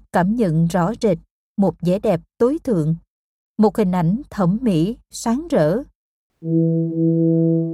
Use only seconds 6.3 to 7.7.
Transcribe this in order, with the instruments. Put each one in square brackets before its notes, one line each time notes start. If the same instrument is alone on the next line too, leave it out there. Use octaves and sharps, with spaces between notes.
[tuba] E3
E3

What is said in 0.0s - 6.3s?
cảm nhận rõ rệt một vẻ đẹp tối thượng, một hình ảnh thẩm mỹ sáng rỡ.